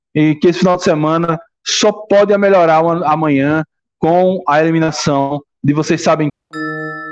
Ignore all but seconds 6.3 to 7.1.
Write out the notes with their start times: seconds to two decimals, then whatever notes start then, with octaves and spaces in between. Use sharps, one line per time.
6.53 D#3 E6 A6